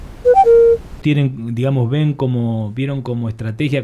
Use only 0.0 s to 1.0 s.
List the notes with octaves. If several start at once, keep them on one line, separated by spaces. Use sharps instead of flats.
B4
G5
A#4